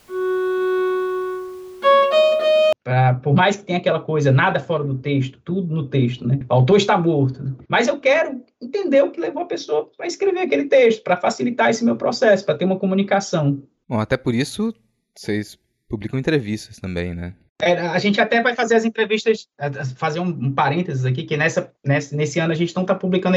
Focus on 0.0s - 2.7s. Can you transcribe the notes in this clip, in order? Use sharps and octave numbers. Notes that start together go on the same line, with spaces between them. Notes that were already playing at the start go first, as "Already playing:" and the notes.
F#4
C#5
D#5
D#5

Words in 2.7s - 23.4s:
Pra, por mais que tenha aquela coisa, nada fora do texto, tudo no texto, né? O autor está morto. Né? Mas eu quero entender o que levou a pessoa a escrever aquele texto, para facilitar esse meu processo, para ter uma comunicação. Bom, até por isso vocês publicam entrevistas também, né? É, a gente até vai fazer as entrevistas, fazer um, um parênteses aqui, que nessa, nesse, nesse ano a gente não está publicando